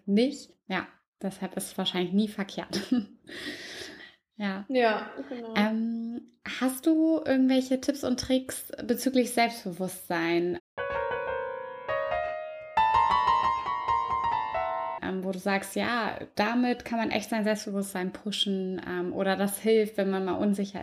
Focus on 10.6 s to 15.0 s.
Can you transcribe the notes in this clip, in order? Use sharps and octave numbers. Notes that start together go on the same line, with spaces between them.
B4 C#5
C#5
A#4 C5
B4 C#5
A#4 C5
C#5 D#5
D#5 F5
A5 B5
A#5 C6
B5 C#6
A#5 C6
A#5 C6
B5 C#6
A#5 C6
A#5 C6
A#5
A5 B5
E5 F#5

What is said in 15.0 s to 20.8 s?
ähm, wo du sagst, ja, damit kann man echt sein Selbstbewusstsein pushen ähm, oder das hilft, wenn man mal unsicher